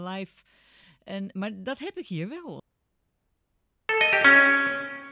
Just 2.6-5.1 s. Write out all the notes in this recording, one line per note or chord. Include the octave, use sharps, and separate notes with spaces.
A4
D#5
G4
C#4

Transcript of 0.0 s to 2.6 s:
live. En, maar dat heb ik hier wel